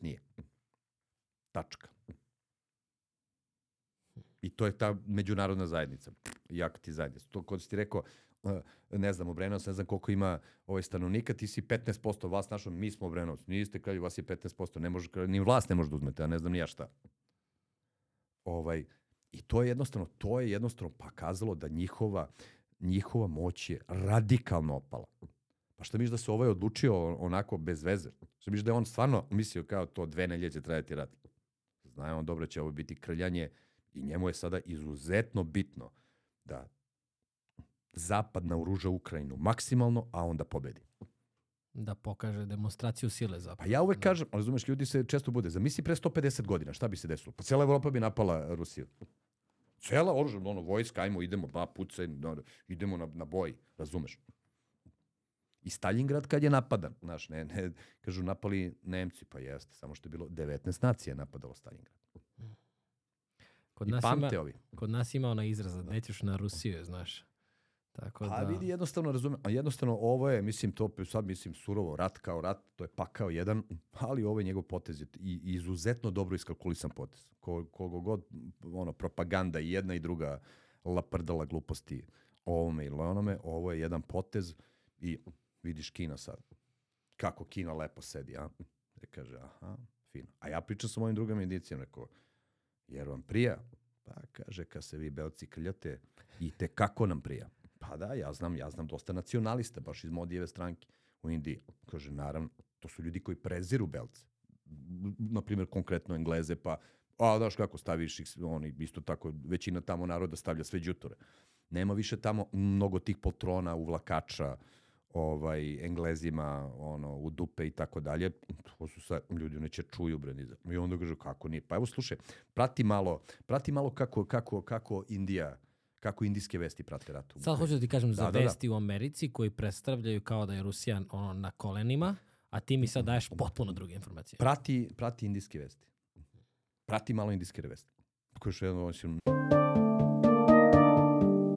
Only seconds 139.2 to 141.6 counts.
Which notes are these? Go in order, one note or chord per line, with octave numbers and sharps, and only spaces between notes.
D3 C4 C5
D3 D4 D5
A3
D3
A#3 D4 D5
A#3 D#4 D#5
D3 D4 D5
D3
G3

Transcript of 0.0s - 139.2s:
nije. Tačka. I to je ta međunarodna zajednica. Jak ti zajednica. To kod si ti rekao, uh, ne znam, Obrenovac, ne znam koliko ima ovaj stanovnika, ti si 15% vas našo, mi smo Obrenovac. Niste kralju, vas je 15%, ne može, ni vlast ne može da uzmete, a ne znam ni ja šta. Ovaj, I to je jednostavno, to je jednostavno pokazalo da njihova, njihova moć je radikalno opala. Pa šta misliš da se ovaj odlučio onako bez veze? Šta misliš da je on stvarno mislio kao to dve nelje će trajati rat? Znaje on dobro da će ovo biti krljanje i njemu je sada izuzetno bitno da Zapad naoruža Ukrajinu maksimalno, a onda pobedi. Da pokaže demonstraciju sile zapravo. Pa ja uvek kažem, razumeš, ljudi se često bude, zamisli pre 150 godina, šta bi se desilo? Pa cijela Evropa bi napala Rusiju. Cela oružja, ono, vojska, ajmo, idemo, ba, pucaj, idemo na, na boj, razumeš? I Stalingrad kad je napadan, znaš, ne, ne, kažu napali Nemci, pa jeste, samo što je bilo 19 nacija napadalo Stalingrad. Kod I nas, pamte ima, ovi. kod nas ima ona izraza, nećeš na Rusiju, znaš. Tako Pa da, vidi, jednostavno razumem, a jednostavno ovo je, mislim, to sad mislim surovo, rat kao rat, to je pakao jedan, ali ovo je njegov potez i, izuzetno dobro iskalkulisan potez. Ko, kogo god, ono, propaganda i jedna i druga laprdala gluposti o ovome ili onome, ovo je jedan potez i vidiš Kina sad. Kako Kina lepo sedi, a? I kaže, aha, fino. A ja pričam sa mojim drugim indicijom, rekao, jer vam prija? Pa kaže, kad se vi belci krljate, i te kako nam prija? Pa da, ja znam, ja znam dosta nacionalista, baš iz Modijeve stranke u Indiji. Kaže, naravno, to su ljudi koji preziru belce. Na primjer, konkretno Engleze, pa, a daš kako staviš ih, oni isto tako, većina tamo naroda stavlja sve đuture. Nema više tamo mnogo tih poltrona, uvlakača, ovaj, Englezima, ono, u dupe i tako dalje. To su sad, ljudi neće čuju, bre, ni za- I onda kaže, kako nije? Pa evo, slušaj, prati malo, prati malo kako, kako, kako Indija, kako indijske vesti prate rat. u Sad hoću da ti kažem za Da, da, da. vesti u Americi koji predstavljaju kao da je Rusija ono, na kolenima, a ti mi sad daješ potpuno druge informacije. Prati, prati indijske vesti. Prati malo indijske vesti. Koje što je jedno osim